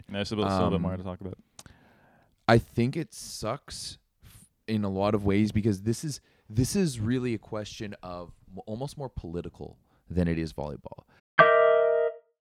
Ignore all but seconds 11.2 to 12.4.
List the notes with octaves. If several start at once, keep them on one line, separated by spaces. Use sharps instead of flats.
A#4 D#5 E5 D6 G6